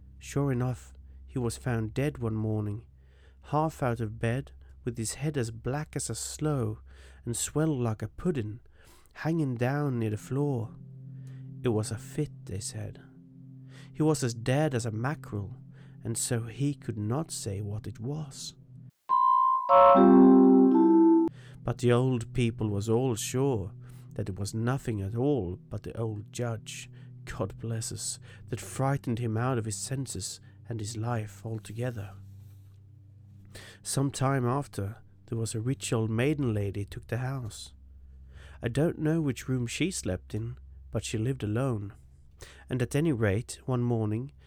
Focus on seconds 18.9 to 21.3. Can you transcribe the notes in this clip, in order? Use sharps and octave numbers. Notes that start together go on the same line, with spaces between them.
B5 C6
C#5 F5 A#5 C6 C#6 E6
G3 C4 F4 G4
E4 A5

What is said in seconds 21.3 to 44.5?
But the old people was all sure that it was nothing at all but the old judge, God bless us, that frightened him out of his senses and his life altogether. Some time after, there was a rich old maiden lady took the house. I don't know which room she slept in, but she lived alone. And at any rate, one morning,